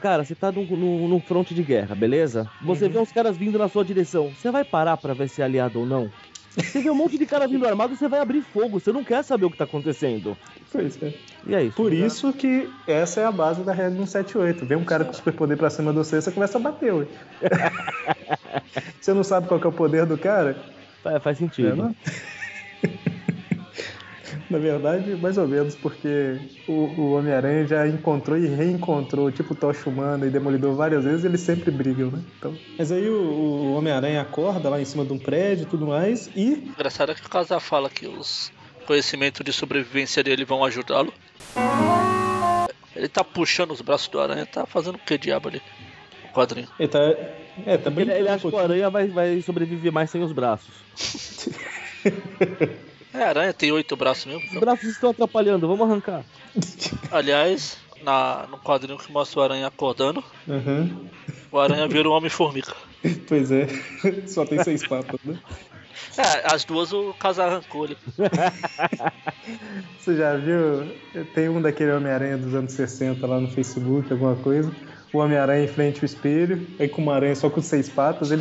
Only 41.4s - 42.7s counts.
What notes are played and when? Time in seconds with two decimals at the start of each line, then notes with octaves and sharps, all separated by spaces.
41.56 A#2 B3
41.67 A#2 C#4
41.78 G#2 D#4
41.88 F4
41.98 F#4
42.42 F4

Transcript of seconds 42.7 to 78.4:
Ele tá puxando os braços do aranha, tá fazendo o que diabo ali? O quadrinho. ele tá. É, tá Ele, ele um acha que o aranha vai, vai sobreviver mais sem os braços. É, aranha tem oito braços mesmo. Os então. braços estão atrapalhando, vamos arrancar. Aliás, na, no quadrinho que mostra o aranha acordando, Aham. o aranha vira o Homem-Formiga. Pois é, só tem seis papas, né? É, as duas o casal arrancou ali. Você já viu? Tem um daquele Homem-Aranha dos anos 60 lá no Facebook, alguma coisa. O Homem-Aranha em frente ao espelho, aí com uma aranha só com seis patas, ele